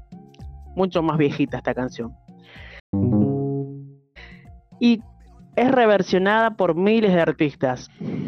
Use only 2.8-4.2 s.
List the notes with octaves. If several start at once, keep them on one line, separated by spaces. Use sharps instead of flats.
G2
B2
G#2
C#3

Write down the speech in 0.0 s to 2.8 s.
mucho más viejita esta canción.